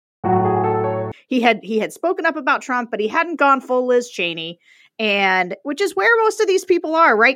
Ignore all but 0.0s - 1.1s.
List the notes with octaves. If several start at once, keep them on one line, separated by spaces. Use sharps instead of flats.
A2 F#3 F#4
G#4
A4
C#5